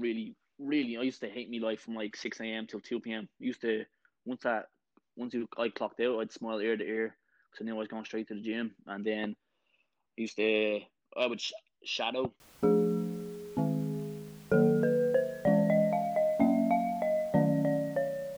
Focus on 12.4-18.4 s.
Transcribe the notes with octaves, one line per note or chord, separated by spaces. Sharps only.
F3 A3 D4 G#4
D#3 G#3 C4
D#3 F#3 A#3 A4
B4
C5
E3 G#3 C#4 D5
D#5
F5
D#5
F#3 A#3 C#4 E5
F5
D#5
D#3 F#3 A3 C#4 D5
D5
C#5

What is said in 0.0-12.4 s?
really, really, I used to hate me life from like six a.m. till two p.m. Used to once that once you I clocked out, I'd smile ear to ear because I knew I was going straight to the gym, and then I used to I would sh- shadow,